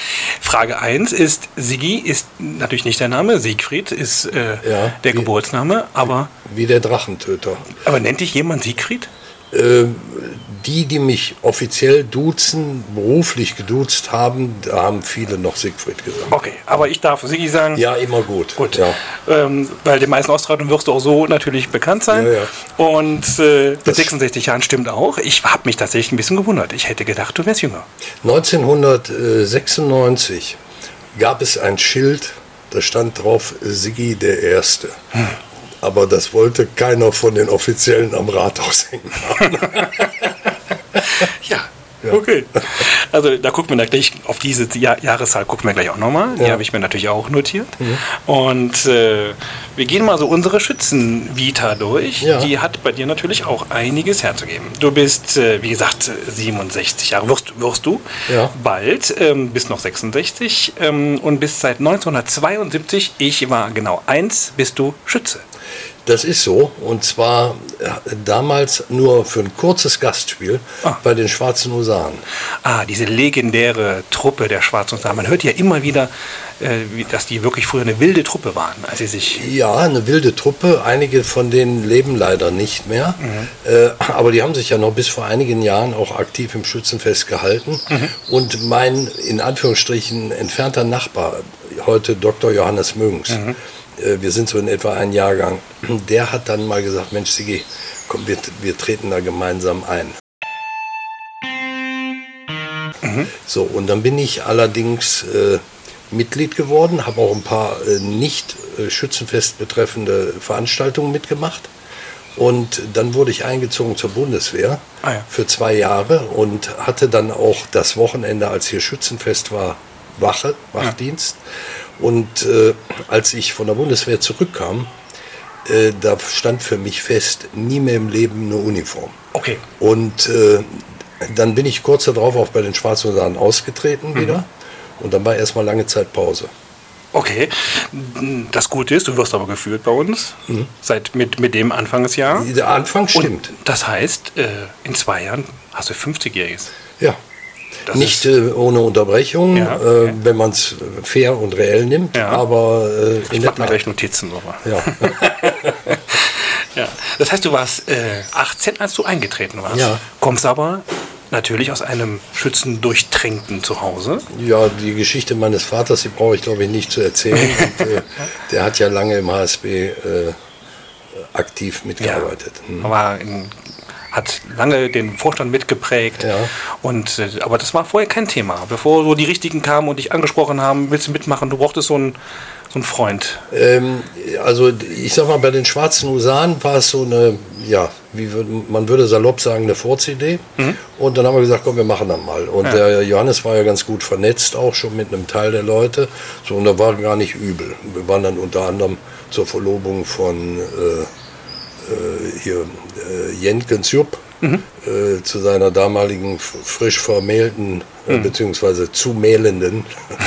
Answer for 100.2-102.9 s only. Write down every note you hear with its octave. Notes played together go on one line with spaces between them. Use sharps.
A5
C4
D#3